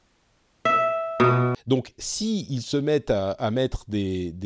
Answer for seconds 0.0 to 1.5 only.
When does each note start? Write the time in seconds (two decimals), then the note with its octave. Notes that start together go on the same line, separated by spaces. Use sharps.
0.65 E5
1.20 B2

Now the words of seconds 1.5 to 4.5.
Donc, si ils se mettent à, mettre